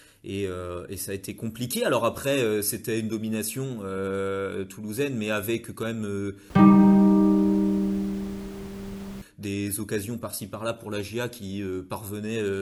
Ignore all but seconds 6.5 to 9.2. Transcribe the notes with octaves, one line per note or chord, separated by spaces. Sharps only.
G3 D#4